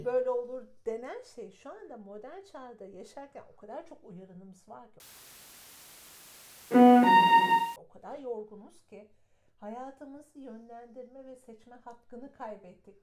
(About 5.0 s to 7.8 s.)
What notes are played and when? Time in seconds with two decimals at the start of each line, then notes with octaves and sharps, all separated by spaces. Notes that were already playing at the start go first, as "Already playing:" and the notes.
6.72 B3
7.06 A#5